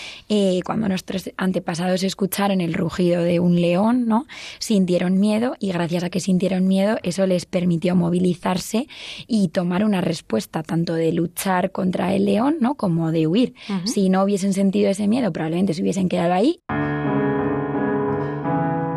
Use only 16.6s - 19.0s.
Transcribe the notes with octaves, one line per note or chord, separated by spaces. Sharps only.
D2
C#3 G#3 B3
D2
C#3 G#3 B3
D2
C#3 E3 B3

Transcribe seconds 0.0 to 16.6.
eh, cuando nuestros antepasados escucharon el rugido de un león, ¿no? sintieron miedo y gracias a que sintieron miedo eso les permitió movilizarse y tomar una respuesta tanto de luchar contra el león ¿no? como de huir. Si no hubiesen sentido ese miedo, probablemente se hubiesen quedado ahí.